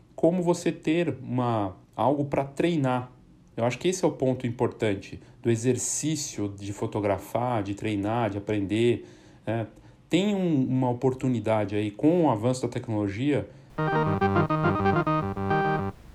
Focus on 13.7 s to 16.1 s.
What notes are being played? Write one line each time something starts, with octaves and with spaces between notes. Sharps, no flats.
D#3 A#4
G4
D#3 A#3 A#4
G2
G2 G3 G4
D#3 F3 F4
D#3 D#4
G2 F3 F4
D#4
G2
G3 G4
D#3 F3 F4
D#3 D#4
G2
G2
D#3 G3 G4
D#3
G2